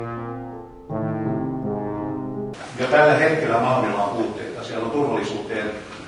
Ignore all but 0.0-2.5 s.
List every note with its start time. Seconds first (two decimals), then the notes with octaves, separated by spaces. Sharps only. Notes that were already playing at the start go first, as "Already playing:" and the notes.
Already playing: A#2
0.17 C4
0.53 A4
0.89 A2 D#3
1.25 C3
1.62 G#2 G#3
1.99 C3
2.34 G#3